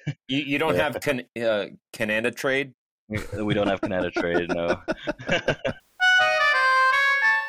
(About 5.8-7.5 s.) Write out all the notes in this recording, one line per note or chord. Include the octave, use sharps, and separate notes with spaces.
F#5
D#5
D5
C5
C#5
A5